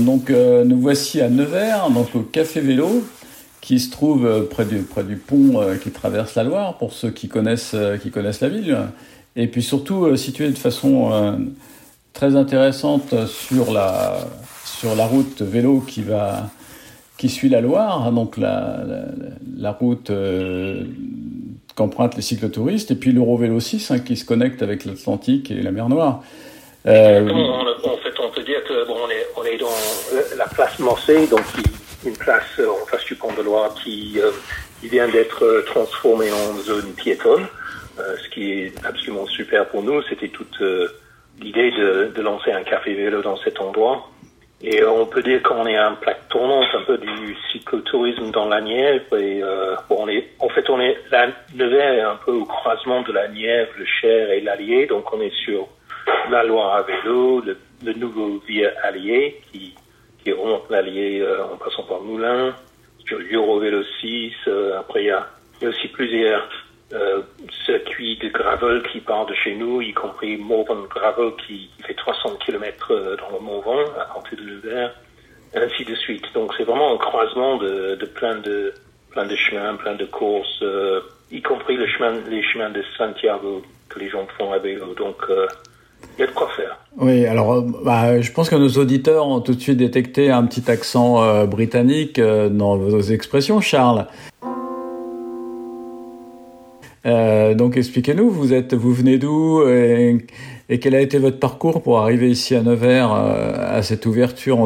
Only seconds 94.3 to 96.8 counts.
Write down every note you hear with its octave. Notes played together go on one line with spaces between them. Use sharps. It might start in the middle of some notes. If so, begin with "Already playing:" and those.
B3 C4 F4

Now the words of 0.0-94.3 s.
Donc euh, nous voici à Nevers, donc au Café Vélo, qui se trouve euh, près du, près du pont euh, qui traverse la Loire, pour ceux qui connaissent, qui connaissent la ville, et puis surtout situé de façon très intéressante sur la, sur la route vélo qui, va, qui suit la Loire, donc la, la, la route qu'empruntent les cyclotouristes, et puis l'Eurovélo 6 hein, qui se connecte avec l'Atlantique et la mer Noire. Euh, en fait, on peut on est, dans la place Mossé, donc une place euh, en face du pont de Loire qui, euh, vient d'être transformée en zone piétonne, euh, ce qui est absolument super pour nous. C'était toute l'idée de, lancer un café vélo dans cet endroit. Et on peut dire qu'on est un plaque tournante un peu du cyclotourisme dans la Nièvre. Et bon, on est, en fait, on est la Nevers un peu au croisement de la Nièvre, le Cher et l'Allier, donc on est sur la Loire à vélo, le nouveau via Allier qui, qui remonte l'Allier euh, en passant par Moulins, sur l'Eurovélo 6. Euh, après, il y, a, il y a, aussi plusieurs euh, circuits de gravel qui partent de chez nous, y compris Morvan Gravel qui, fait 300 km euh, dans le Morvan à côté de Nevers, ainsi de suite. Donc c'est vraiment un croisement de, de plein de plein de chemins, plein de courses, euh, y compris le chemin, les chemins de Santiago que les gens font à vélo. Donc il y a de quoi faire. Oui, alors bah, je pense que nos auditeurs ont tout de suite détecté un petit accent euh, britannique euh, dans vos expressions, Charles.